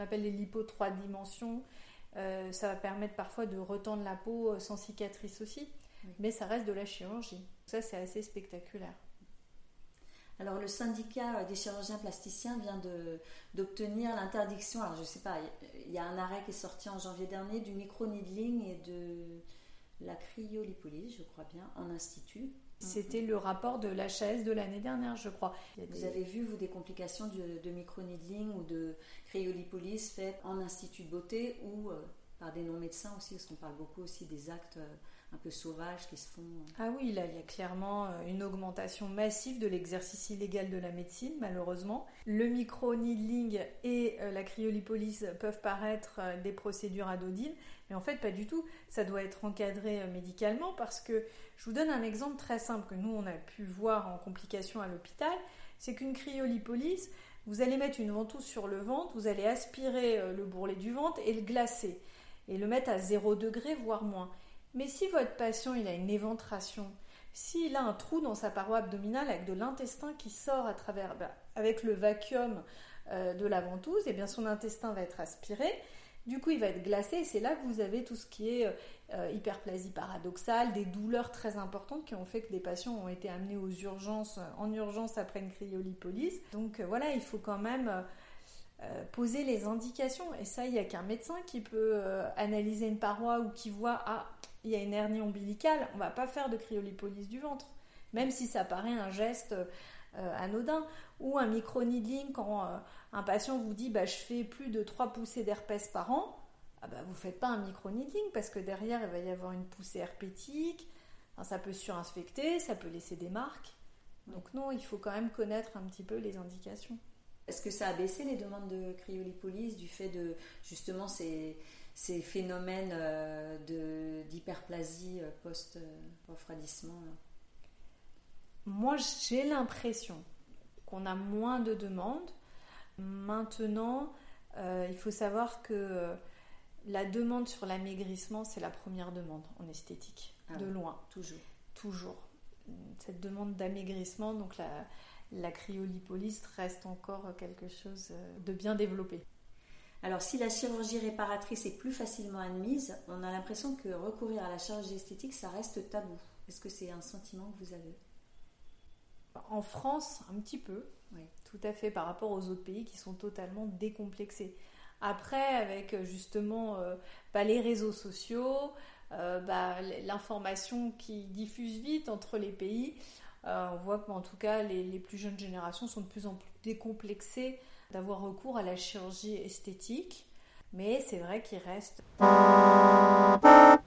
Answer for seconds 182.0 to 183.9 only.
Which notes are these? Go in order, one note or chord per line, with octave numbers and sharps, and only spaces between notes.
G3 G#3 B3
C4 D4 D#4 A4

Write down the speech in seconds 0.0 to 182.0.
appelle les lipos trois dimensions. ça va permettre parfois de retendre la peau sans cicatrice aussi, mais ça reste de la chirurgie. Ça, c'est assez spectaculaire. Alors le syndicat des chirurgiens plasticiens vient d'obtenir l'interdiction, alors je sais pas, il y a un arrêt qui est sorti en janvier dernier du micro-needling et de la cryolipolyse, je crois bien, en institut. C'était le rapport de l'HAS de l'année dernière, je crois. Vous avez vu, vous, des complications de, de microneedling ou de cryolipolyse faites en institut de beauté ou euh, par des non-médecins aussi, parce qu'on parle beaucoup aussi des actes euh, un peu sauvages qui se font. Euh. Ah oui, là, il y a clairement euh, une augmentation massive de l'exercice illégal de la médecine, malheureusement. Le micro-needling et euh, la cryolipolyse peuvent paraître des procédures anodines, mais en fait, pas du tout. Ça doit être encadré médicalement parce que je vous donne un exemple très simple que nous, on a pu voir en complication à l'hôpital. C'est qu'une cryolipolyse, vous allez mettre une ventouse sur le ventre, vous allez aspirer le bourrelet du ventre et le glacer et le mettre à 0 degré, voire moins. Mais si votre patient il a une éventration, s'il a un trou dans sa paroi abdominale avec de l'intestin qui sort à travers, bah, avec le vacuum euh, de la ventouse, et eh bien son intestin va être aspiré. Du coup, il va être glacé et c'est là que vous avez tout ce qui est euh, hyperplasie paradoxale, des douleurs très importantes qui ont fait que des patients ont été amenés aux urgences, en urgence après une cryolipolyse. Donc euh, voilà, il faut quand même poser les indications. Et ça, il n'y a qu'un médecin qui peut analyser une paroi ou qui voit, ah, il y a une hernie ombilicale, on va pas faire de cryolipolyse du ventre, même si ça paraît un geste euh, anodin. Ou un micro-needling, quand euh, un patient vous dit bah, je fais plus de 3 poussées d'herpès par an, ah bah, vous faites pas un micro-needling parce que derrière il va y avoir une poussée herpétique, ça peut surinfecter, ça peut laisser des marques. Donc non, il faut quand même connaître un petit peu les indications. Est-ce que ça a baissé les demandes de cryolipolyse du fait de justement ces, ces phénomènes euh, d'hyperplasie euh, post-refroidissement Moi, j'ai l'impression qu'on a moins de demandes. Maintenant, euh, il faut savoir que la demande sur l'amaigrissement, c'est la première demande en esthétique, ah de loin. Toujours. Toujours. Cette demande d'amaigrissement, donc la, la cryolipolyse reste encore quelque chose de bien développé. Alors si la chirurgie réparatrice est plus facilement admise, on a l'impression que recourir à la chirurgie esthétique, ça reste tabou. Est-ce que c'est un sentiment que vous avez? En France, un petit peu, oui. tout à fait, par rapport aux autres pays qui sont totalement décomplexés. Après, avec justement euh, bah, les réseaux sociaux, euh, bah, l'information qui diffuse vite entre les pays, euh, on voit qu'en tout cas les, les, plus jeunes générations sont de plus en plus décomplexées d'avoir recours à la chirurgie esthétique. Mais c'est vrai qu'il reste,